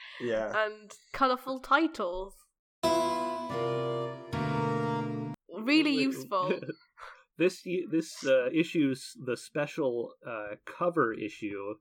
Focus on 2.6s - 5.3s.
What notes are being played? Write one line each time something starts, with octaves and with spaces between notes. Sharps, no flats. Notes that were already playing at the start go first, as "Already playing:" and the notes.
B3 E4 F4
C3 F4 A#4 D5
B2 D3 A3 A#3 A#4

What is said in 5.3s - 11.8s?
Really useful. This this uh, issue's the special uh, cover issue.